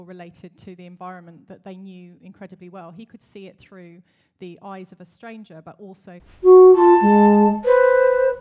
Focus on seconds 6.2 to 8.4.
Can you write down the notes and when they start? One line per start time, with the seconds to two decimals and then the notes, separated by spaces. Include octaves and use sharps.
6.43 F#4
6.75 F4 A5
7.02 G#3
7.65 B4 C5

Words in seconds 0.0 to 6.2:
related to the environment that they knew incredibly well. He could see it through the eyes of a stranger, but also